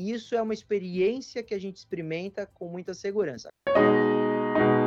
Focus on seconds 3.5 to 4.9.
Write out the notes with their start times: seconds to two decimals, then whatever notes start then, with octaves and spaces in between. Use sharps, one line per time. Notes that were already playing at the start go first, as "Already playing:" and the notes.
3.67 C#5
3.75 B2 G#3 D#4 D#5
4.55 B2 G#3 D#4